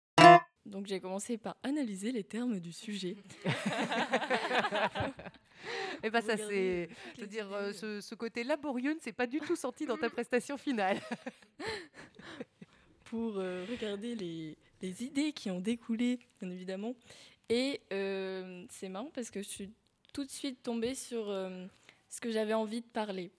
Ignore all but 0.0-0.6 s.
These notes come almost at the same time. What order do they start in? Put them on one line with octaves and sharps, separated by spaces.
E3 E4 F4